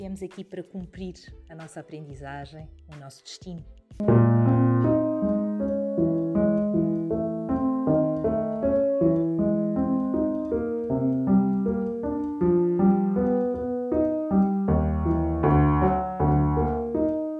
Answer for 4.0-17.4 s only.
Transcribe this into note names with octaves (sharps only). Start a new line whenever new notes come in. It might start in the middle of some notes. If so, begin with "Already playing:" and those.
Already playing: G#3
A#2
C4
D#4
G#3
C#4
E3
G#3
E3
A3
C4
D#3
A3
C#4
E3
G#3
C4
D#4
A#3
C3
G3
A#3
D4
F3
G3
B3
B3
D#4
G3
D#2
E3
D2
F#3
D2
A#3
D#4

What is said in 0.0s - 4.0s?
viemos aqui para cumprir a nossa aprendizagem, o nosso destino.